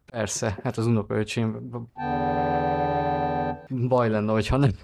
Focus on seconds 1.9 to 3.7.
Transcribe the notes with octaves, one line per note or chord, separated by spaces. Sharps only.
E2 D3 B3 G5 A5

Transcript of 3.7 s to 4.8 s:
baj lenne, hogyha nem.